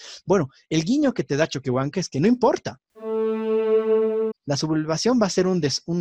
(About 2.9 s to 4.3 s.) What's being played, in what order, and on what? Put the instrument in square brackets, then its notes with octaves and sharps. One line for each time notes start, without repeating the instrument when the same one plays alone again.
[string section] A3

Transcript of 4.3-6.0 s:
La sublevación va a ser un,